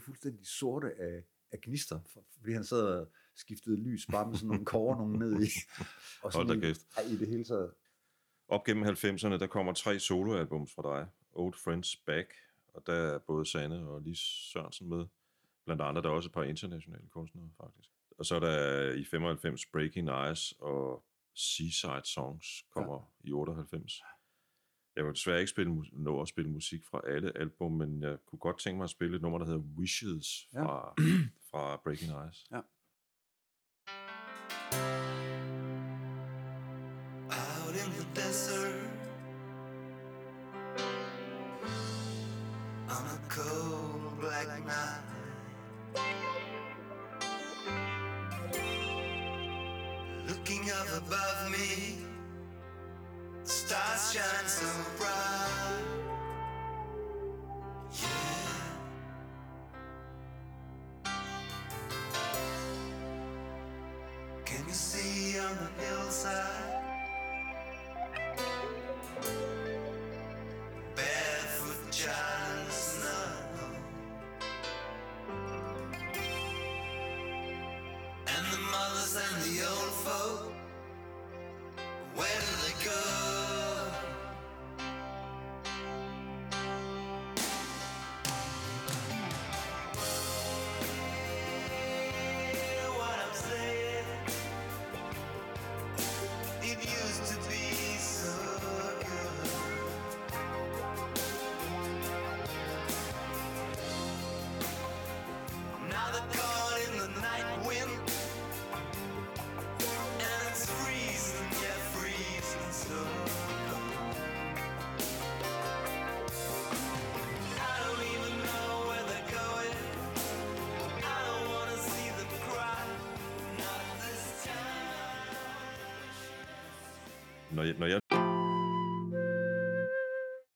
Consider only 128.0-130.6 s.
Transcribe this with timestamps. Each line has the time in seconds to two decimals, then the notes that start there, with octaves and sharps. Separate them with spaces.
128.12 A2 F3 G4 B5
129.12 C5